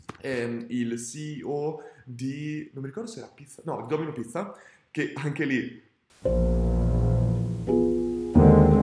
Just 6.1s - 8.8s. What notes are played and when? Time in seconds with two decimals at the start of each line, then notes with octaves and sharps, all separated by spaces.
6.25 A#1 E2 C5
7.67 B3 F4 G#4
8.35 D#2 D3 G#3 C4